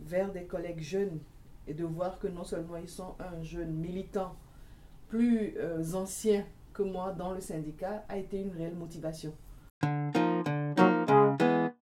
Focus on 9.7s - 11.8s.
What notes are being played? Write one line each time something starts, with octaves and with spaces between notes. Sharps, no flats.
D3
F3 A#3 D#4
D3
F3 F#3 A#3 D#4
C#3 G#3
E3 G#3 B3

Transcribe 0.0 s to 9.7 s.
vers des collègues jeunes et de voir que non seulement ils sont un jeune militant plus euh, ancien que moi dans le syndicat a été une réelle motivation.